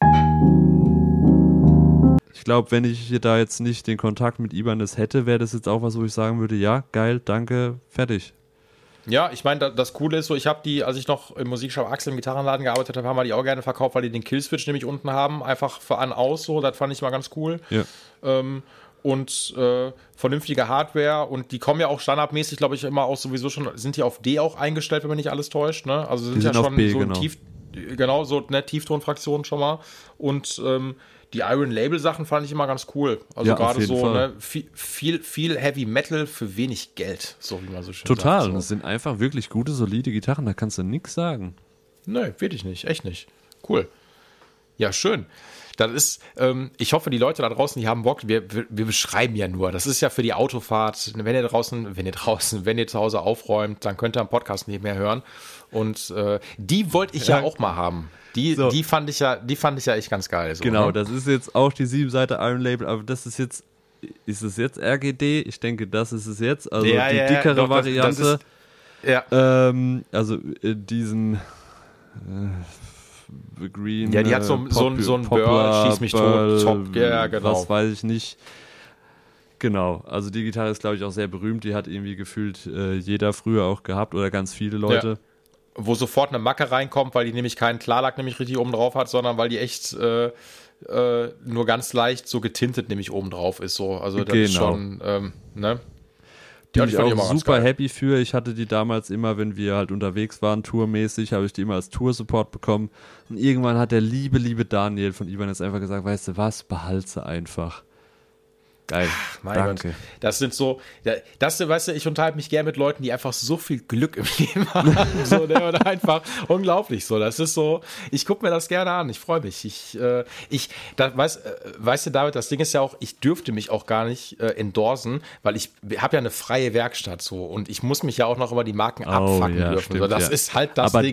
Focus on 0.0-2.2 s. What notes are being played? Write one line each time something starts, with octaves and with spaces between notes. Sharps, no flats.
D#2 G#5
D#3 F#3 C4
D#2
D#3 F#3 C4
D#2
C4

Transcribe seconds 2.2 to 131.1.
ich glaube, wenn ich hier da jetzt nicht den Kontakt mit Ibanez hätte, wäre das jetzt auch was, wo ich sagen würde, ja, geil, danke, fertig. Ja, ich meine, da- das Coole ist so, ich habe die, als ich noch im Musikshop Axel im Gitarrenladen gearbeitet habe, haben wir die auch gerne verkauft, weil die den Killswitch nämlich unten haben, einfach für an aus so, das fand ich mal ganz cool. Ja. Ähm, und äh, vernünftige Hardware und die kommen ja auch standardmäßig, glaube ich, immer auch sowieso schon, sind die auf D auch eingestellt, wenn mich nicht alles täuscht, ne? Also sind, Die sind ja schon B, so genau. tief, genau, so ne, Tieftonfraktionen schon mal. Und ähm, die Iron Label Sachen fand ich immer ganz cool. Also Ja, gerade so, ne, viel, viel, viel Heavy Metal für wenig Geld, so wie man so schön Total. sagt. so. Das sind einfach wirklich gute, solide Gitarren, da kannst du nichts sagen. Nee, wirklich nicht, echt nicht. Cool. Ja, schön. Das ist, ähm, ich hoffe, die Leute da draußen, die haben Bock. Wir, wir, wir beschreiben ja nur. Das ist ja für die Autofahrt. Wenn ihr draußen, wenn ihr draußen, wenn ihr zu Hause aufräumt, dann könnt ihr am Podcast nicht mehr hören. Und äh, die wollte ich ja, Ja. auch mal haben. Die, So. die fand ich ja, die fand ich ja echt ganz geil. So, Genau, ne? das ist jetzt auch die 7 Seite Iron Label, aber das ist jetzt, ist es jetzt RGD? Ich denke, das ist es jetzt, also Ja, die ja, ja, dickere doch, das- das Variante. ist- Ja. ähm, also äh, diesen äh, Green. Ja, die hat so- äh, so ein- so ein Burr, schieß mich tot, Top, ja, genau. Was weiß ich nicht. Genau, also die Gitarre ist, glaube ich, auch sehr berühmt. Die hat irgendwie gefühlt äh, jeder früher auch gehabt oder ganz viele Leute. Wo sofort eine Macke reinkommt, weil die nämlich keinen Klarlack nämlich richtig oben drauf hat, sondern weil die echt äh, äh, nur ganz leicht so getintet nämlich oben drauf ist. So. Also das Genau. ist schon, ähm, ne? Bin Ja, ich die ich auch ganz super happy für. Ich hatte die damals immer, wenn wir halt unterwegs waren, tourmäßig, habe ich die immer als Toursupport bekommen. Und irgendwann hat der liebe, liebe Daniel von Ibanez einfach gesagt, weißt du was, behalte einfach. Geil. Mein Danke. Gott. Das sind so, ja, das, weißt du, ich unterhalte mich gerne mit Leuten, die einfach so viel Glück im Leben haben. So, ne, oder einfach unglaublich so. Das ist so, ich gucke mir das gerne an. Ich freue mich. Ich, äh, ich, da, weißt, äh, weißt du, David, das Ding ist ja auch, ich dürfte mich auch gar nicht äh, endorsen, weil ich habe ja eine freie Werkstatt so und ich muss mich ja auch noch über die Marken abfacken dürfen. so, stimmt, das ja. ist halt das Aber Ding.